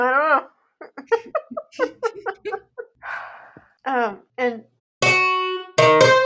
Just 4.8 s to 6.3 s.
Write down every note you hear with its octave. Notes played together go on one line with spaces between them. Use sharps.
F#4
D#3
C5